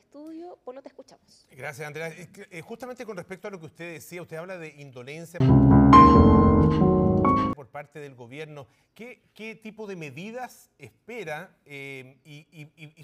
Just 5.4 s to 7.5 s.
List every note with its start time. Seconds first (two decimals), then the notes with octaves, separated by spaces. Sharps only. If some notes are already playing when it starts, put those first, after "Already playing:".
Already playing: C3
5.49 C#2
5.71 C#2
5.93 D#2 C6
6.15 F1
6.37 D#2
6.59 D#3
6.81 F#3
7.03 G#2
7.25 C4 C#6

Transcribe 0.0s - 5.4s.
estudio, por lo te escuchamos. Gracias, Andrea. Eh, justamente con respecto a lo que usted decía, usted habla de indolencia